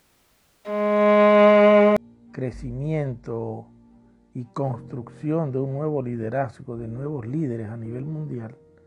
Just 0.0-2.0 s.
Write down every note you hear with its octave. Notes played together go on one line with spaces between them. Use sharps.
G#3